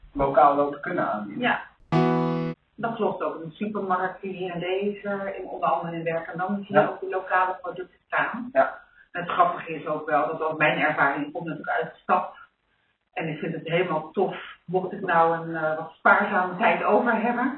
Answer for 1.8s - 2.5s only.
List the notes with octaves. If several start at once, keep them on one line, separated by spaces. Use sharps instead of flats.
E3 B3 F#4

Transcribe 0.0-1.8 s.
lokaal wel te kunnen aanbieden. Ja,